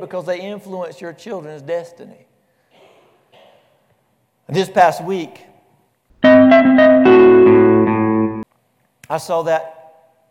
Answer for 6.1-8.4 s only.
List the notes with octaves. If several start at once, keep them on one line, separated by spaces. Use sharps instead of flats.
C4 D#5
E5
C4
D#5
A2 F#4
A2
A2